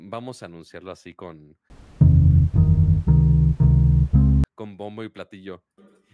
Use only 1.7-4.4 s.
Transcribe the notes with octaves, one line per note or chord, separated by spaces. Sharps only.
F#1 E2 C3 D#3
F#1 E2 C3 D#3
C#2 C3 D#3
C#2 C3 D#3
C#2 C#3 G#3 C4